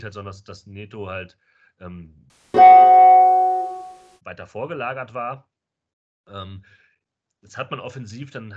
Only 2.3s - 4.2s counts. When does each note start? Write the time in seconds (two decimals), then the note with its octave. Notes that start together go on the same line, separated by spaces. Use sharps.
2.54 F#4 G#4 C5 F#5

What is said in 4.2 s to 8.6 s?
weiter vorgelagert war. Ähm, das hat man offensiv dann